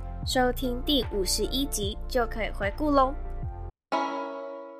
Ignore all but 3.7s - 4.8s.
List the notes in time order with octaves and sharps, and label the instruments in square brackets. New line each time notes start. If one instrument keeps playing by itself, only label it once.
[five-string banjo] C#4 E4 A#4